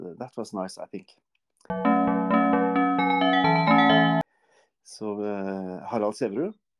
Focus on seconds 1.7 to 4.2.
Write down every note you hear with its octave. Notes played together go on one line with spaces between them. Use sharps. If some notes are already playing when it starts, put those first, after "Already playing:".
Already playing: F#3 E5
A3 C#4
F#3
A3 C#4
F#3
C#4
F#3 G#5
G#5
C#4 E5
F#5
E3 A5
A5
A3 C#4 G#5
F#5
E3 E5